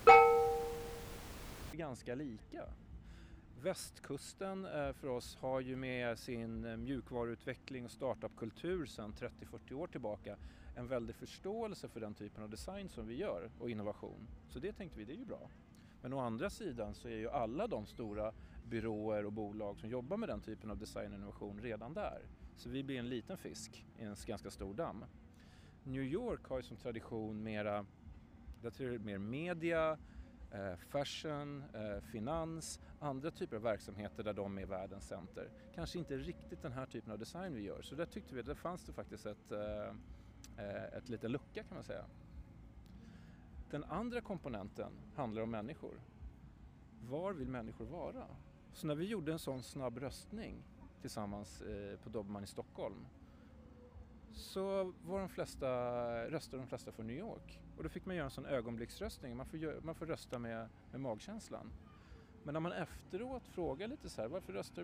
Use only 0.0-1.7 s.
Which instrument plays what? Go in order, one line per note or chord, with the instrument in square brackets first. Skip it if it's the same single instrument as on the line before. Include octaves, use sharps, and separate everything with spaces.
[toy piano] A#4 G5 A5